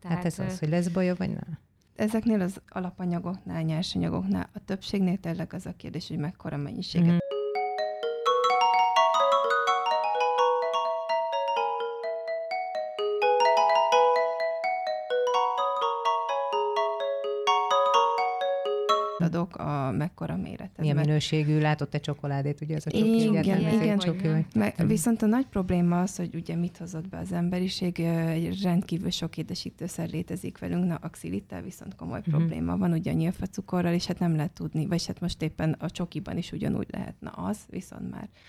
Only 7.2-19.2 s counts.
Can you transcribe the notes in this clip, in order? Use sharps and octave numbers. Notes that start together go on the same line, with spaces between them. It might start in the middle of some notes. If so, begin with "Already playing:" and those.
Already playing: C#5
G#4
F#5
D#5
A#4
B4 C#6 E6
C#6 E6
F#5
A#5
F#5
A#5
E5 A#5 C#6
B5 D#6
C#5
C#6 E6
A#4
D#6 F#6
F#5 C#6 E6
A#5
D#5
G#5
B4
G#5 B5
B4 A#5 C#6
E5
A#5 C#6
E5
E5 A#5
C#5 A#5
A#5
A#4 G#5 B5
A#4
E5
E5
F#5
D#5
G#4
B4 G#5
A#5
E5
G#5 B5
E5
A#5
B4 G#5 B5
E5
E5
F#5
D#5
B4
B5
F#5 A#5 C#6
C#5 B5 D#6
D#6
A#4 A#5 C#6
E5 A#5 C#6
C#5 G#5 B5
G#4 A#5
E5 A#5 C#6
C#5
G#4
F#5 A#5 C#6
C#5 B5 D#6
D#6
A#4 A#5 C#6
F#5
C#5
G#4
D#5 C#6 E6